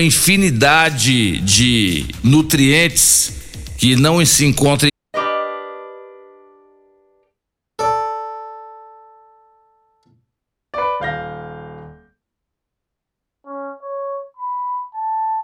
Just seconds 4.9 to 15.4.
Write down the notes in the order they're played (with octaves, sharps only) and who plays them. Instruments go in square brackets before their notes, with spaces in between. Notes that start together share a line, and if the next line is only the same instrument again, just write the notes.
[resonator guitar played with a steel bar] D4 G4 A#4 B4 D#5
[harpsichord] A4 D5
[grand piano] B4 D5
D#1 F5 G6 A#6
[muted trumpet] C#4
C#5
B5
A5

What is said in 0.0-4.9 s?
infinidade de nutrientes que não se encontra